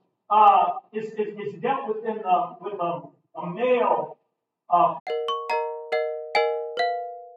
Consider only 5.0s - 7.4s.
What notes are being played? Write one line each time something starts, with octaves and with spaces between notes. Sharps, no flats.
A#4 D#5 F#5
C#6
A#4 D#5 F#5 A#5
A#4 D#5 F#5
A#4 D#5 F#5 G#5
B4 F5